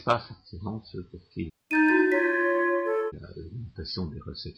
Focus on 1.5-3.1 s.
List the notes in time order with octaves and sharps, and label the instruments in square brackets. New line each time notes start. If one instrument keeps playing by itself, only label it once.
[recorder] D#4 [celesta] G6 A6 D#7
[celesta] E4 F#4 A6
[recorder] F4 [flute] C#5 [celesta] B6
[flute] A4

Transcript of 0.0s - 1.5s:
pas forcément ceux pour qui